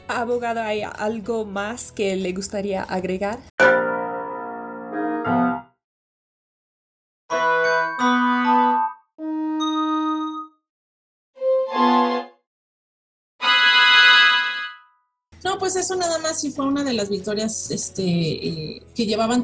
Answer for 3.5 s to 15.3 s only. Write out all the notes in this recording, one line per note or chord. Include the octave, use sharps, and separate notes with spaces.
A#1 C3 G3 A#4 B5 F6 F#6 A6
A#3 D#4 G#4
C2 E3 F3 B3 F5
E3 B4 B5 C#6
G6 C#7
B3 B5 D6 D#6
A5
D#4
D#6
C5
B3 F4 G#4 C#5 A5 C6
B5 D#6 E6 F#6 G#6 C7